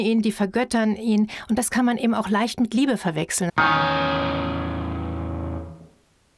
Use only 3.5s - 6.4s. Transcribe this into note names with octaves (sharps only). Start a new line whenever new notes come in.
E2 D#3 C#4 G#5